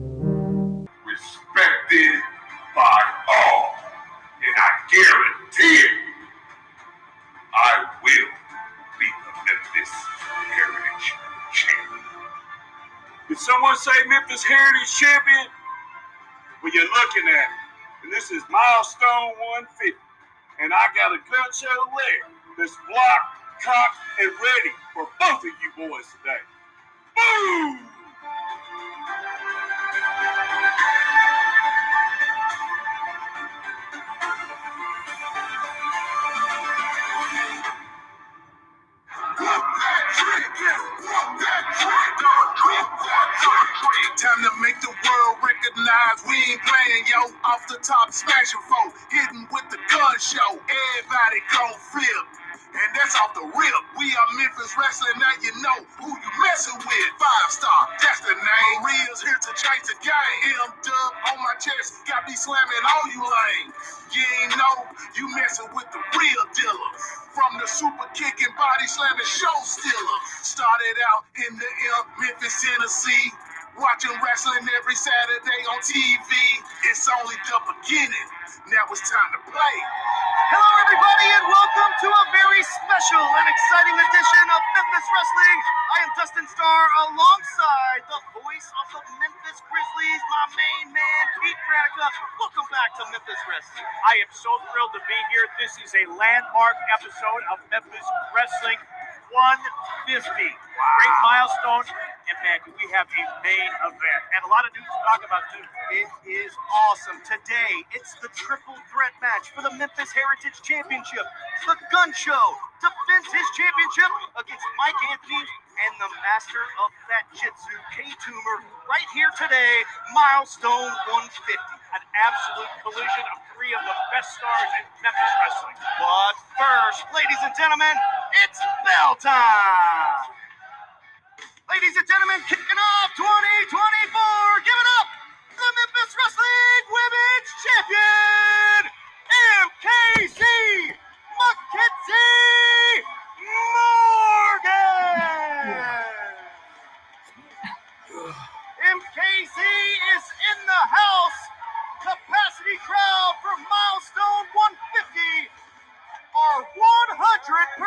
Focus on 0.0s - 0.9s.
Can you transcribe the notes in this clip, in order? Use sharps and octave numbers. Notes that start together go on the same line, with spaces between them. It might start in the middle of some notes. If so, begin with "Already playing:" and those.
Already playing: D2 C3
D#3 G3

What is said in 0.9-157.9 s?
respected by all. And I guarantee it, I will Memphis Heritage Champion. Did someone say Memphis Heritage Champion? Well, you're looking at it. And this is milestone 150. And I got a gun show there that's blocked, cocked, and ready for both of you boys today. Boom! Time to make the world recognize we ain't playing, yo. Off the top, smashing folk, hitting with the gun show. Everybody gon' flip. And that's off the rip. We are Memphis Wrestling, now you know who you messing with. Five star, that's the name. Real's here to change the game. M dub on my chest, got me slamming all you lame. You ain't know you messing with the real dealer. From the super kicking, body slamming show stealer. Started out in the M, Memphis, Tennessee. Watching wrestling every Saturday on TV. It's only the beginning. Now it's time to play. Hello, everybody, and welcome to a very special and exciting edition of Memphis Wrestling. I am Dustin Starr alongside the voice of the Memphis Grizzlies, my main man, Pete Pranica. Welcome back to Memphis Wrestling. I am so thrilled to be here. This is a landmark episode of Memphis Wrestling 150. Great milestone. And man, we have a main event and a lot of news to talk about too. It is awesome. Today, it's the triple threat match for the Memphis Heritage Championship. The Gun Show defends his championship against Mike Anthony and the master of Fat Jitsu, K Toomer, right here today, milestone 150. An absolute collision of three of the best stars in Memphis wrestling. But first, ladies and gentlemen, it's bell time. Ladies and gentlemen, kicking off 2024. Give it up, the Memphis Wrestling Women's Champion, MKC MacKenzie Morgan. MKC is in the house. Capacity crowd for milestone 150. are 100%